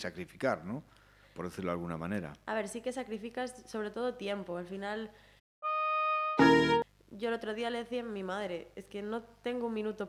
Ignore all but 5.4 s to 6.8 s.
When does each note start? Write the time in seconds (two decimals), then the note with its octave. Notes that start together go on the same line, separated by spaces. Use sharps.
5.64 D#5
6.39 D#1 C#4 E4 A#4 G#6